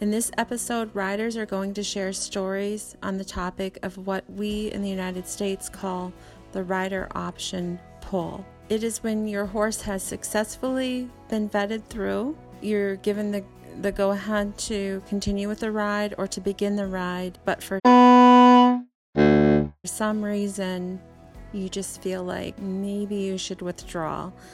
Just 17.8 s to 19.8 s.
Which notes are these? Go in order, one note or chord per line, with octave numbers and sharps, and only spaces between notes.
B3
D2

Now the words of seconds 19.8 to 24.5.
some reason you just feel like maybe you should withdraw